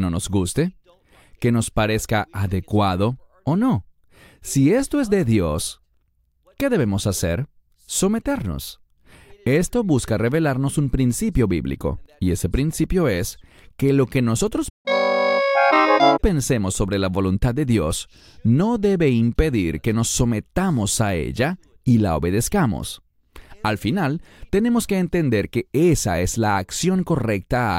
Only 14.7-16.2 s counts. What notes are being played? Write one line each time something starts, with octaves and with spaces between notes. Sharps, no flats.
G3 B3 C#5
F5 G5 G#5
D#4 G4 C6 E6
G#4 C5 C#5
D3 C#4 E4 F5